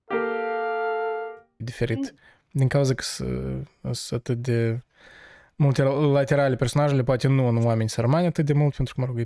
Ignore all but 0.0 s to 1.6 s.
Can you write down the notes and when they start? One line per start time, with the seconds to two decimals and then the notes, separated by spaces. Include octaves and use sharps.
0.10 A#3 G4 A4 F5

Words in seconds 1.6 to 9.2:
diferit. Din cauza că sunt sunt atât de multilaterale personajele, poate nu în oameni sărmani atât de mult, pentru că, mă rog, e